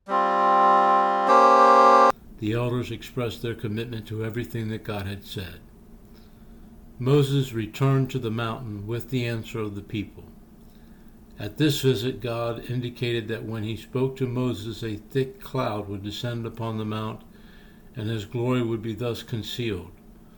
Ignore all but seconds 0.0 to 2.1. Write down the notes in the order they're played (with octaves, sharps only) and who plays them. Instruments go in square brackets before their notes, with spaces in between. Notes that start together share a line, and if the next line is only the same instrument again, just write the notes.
[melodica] G3 C4 F4
A#3 C#4 G4 C5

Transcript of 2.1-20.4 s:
the elders expressed their commitment to everything that God had said. Moses returned to the mountain with the answer of the people. At this visit, God indicated that when he spoke to Moses, a thick cloud would descend upon the mount, and his glory would be thus concealed,